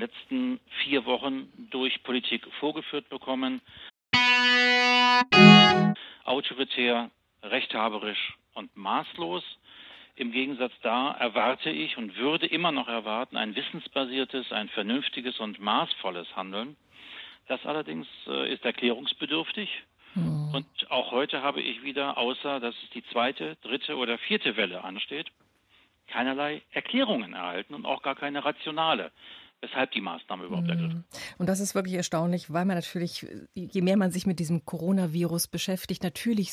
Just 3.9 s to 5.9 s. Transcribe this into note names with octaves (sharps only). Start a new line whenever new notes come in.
B3
E3 G#3 F#4 G#4